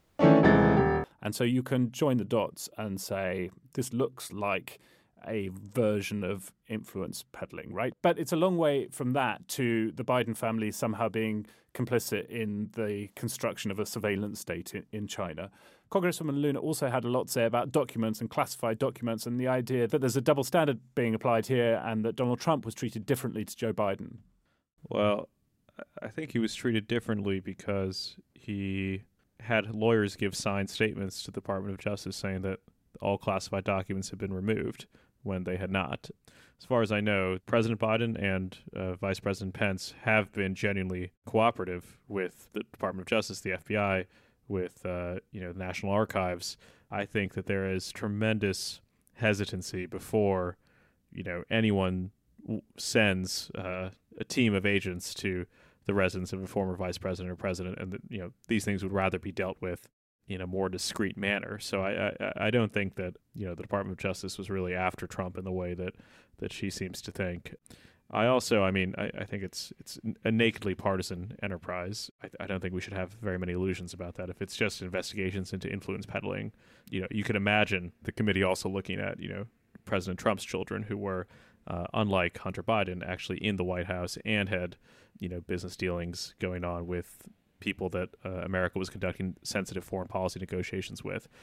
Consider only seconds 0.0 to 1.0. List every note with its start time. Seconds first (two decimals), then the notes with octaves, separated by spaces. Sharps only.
0.19 D#3 E3 A3 C#4 D4
0.43 D#1 C3 E3 G#3 A6
0.77 D#1 G4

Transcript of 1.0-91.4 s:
And so you can join the dots and say, this looks like a version of influence peddling, right? But it's a long way from that to the Biden family somehow being complicit in the construction of a surveillance state in, in China. Congresswoman Luna also had a lot to say about documents and classified documents and the idea that there's a double standard being applied here and that Donald Trump was treated differently to Joe Biden. Well, I think he was treated differently because he had lawyers give signed statements to the Department of Justice saying that all classified documents had been removed when they had not. As far as I know, President Biden and uh, Vice President Pence have been genuinely cooperative with the Department of Justice, the FBI, with uh, you know the National Archives. I think that there is tremendous hesitancy before you know anyone w- sends uh, a team of agents to the residence of a former vice president or president, and you know these things would rather be dealt with in a more discreet manner. So I, I, I don't think that you know the Department of Justice was really after Trump in the way that that she seems to think. I also, I mean, I, I think it's it's a nakedly partisan enterprise. I, I, don't think we should have very many illusions about that. If it's just investigations into influence peddling, you know, you could imagine the committee also looking at you know President Trump's children who were. Uh, unlike Hunter Biden, actually in the White House and had, you know, business dealings going on with people that uh, America was conducting sensitive foreign policy negotiations with.